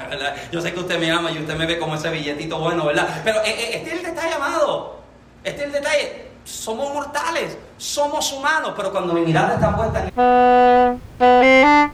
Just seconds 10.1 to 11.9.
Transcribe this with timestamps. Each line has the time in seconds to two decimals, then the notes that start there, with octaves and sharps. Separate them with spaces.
10.18 B3
11.21 B3
11.42 C4
11.63 D4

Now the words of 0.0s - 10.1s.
Yo sé que usted me ama y usted me ve como ese billetito bueno, ¿verdad? Pero eh, eh, este es el detalle, amado. Este es el detalle somos mortales, somos humanos, pero cuando mi mirada está puesta en